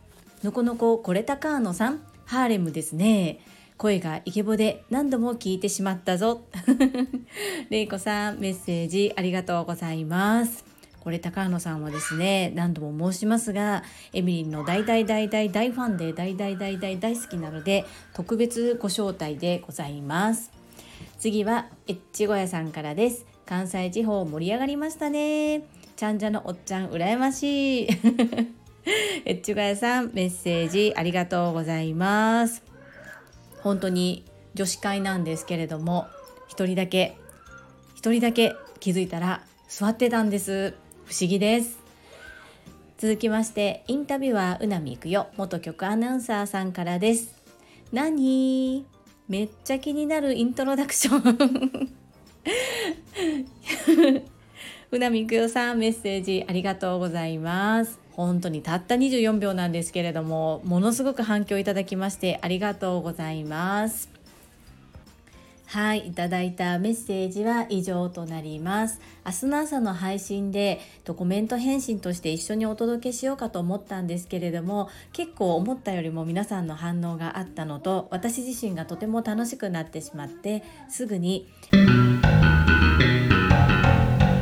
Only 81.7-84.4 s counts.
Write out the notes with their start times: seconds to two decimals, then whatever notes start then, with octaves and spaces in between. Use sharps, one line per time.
81.73 G3
81.87 B2
82.23 G#1
82.42 D#2
82.67 D#2
82.81 D#2
83.00 B2
83.30 F#2
83.50 F1
83.69 F#2
83.83 E1
84.20 F#1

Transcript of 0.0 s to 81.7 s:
のこのここれたかーのさん、ハーレムですね。声がイケボで何度も聞いてしまったぞ。れいこさん、メッセージありがとうございます。これ高野さんはですね何度も申しますがエミリンの大大大大大ファンで大大大大大好きなので特別ご招待でございます。次はエッチ小屋さんからです。関西地方盛り上がりましたね。ちゃんじゃのおっちゃん羨ましい。エッチ小屋さんメッセージありがとうございます。本当に女子会なんですけれども一人だけ一人だけ気づいたら座ってたんです。不思議です。続きましてインタビュアーうなみくよ。元局アナウンサーさんからです。何？めっちゃ気になるイントロダクション。うなみくよさんメッセージありがとうございます。本当にたった24秒なんですけれどもものすごく反響いただきましてありがとうございます。はい、いただいたメッセージは以上となります。明日の朝の配信でコメント返信として一緒にお届けしようかと思ったんですけれども、結構思ったよりも皆さんの反応があったのと、私自身がとても楽しくなってしまって、すぐに